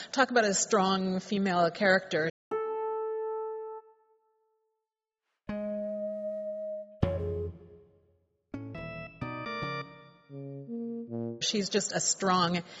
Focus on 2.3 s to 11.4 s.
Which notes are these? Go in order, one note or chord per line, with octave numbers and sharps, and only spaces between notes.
A4
G#3 D#5
F2 E3 F3 C#5
G#4
A2 C#4
D#1 E3 E5
B2 D#4 D5
A3 A#4 D5 D6
C#3 F3
C#3
A#3
A#2